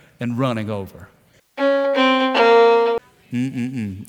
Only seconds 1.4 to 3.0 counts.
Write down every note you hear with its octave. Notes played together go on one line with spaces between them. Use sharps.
C#4
C4
A#3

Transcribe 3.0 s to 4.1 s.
Mm-mm-mm.